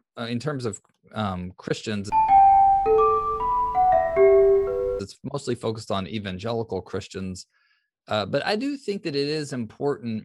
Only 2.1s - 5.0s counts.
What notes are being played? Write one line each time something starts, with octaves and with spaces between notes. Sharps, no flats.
A5
G5
A4
D6
B5
F#5
E5
G4
B4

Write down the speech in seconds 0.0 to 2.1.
uh, in terms of um, Christians.